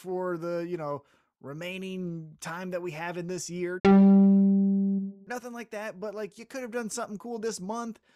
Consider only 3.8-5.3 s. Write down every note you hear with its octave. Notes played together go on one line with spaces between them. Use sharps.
G3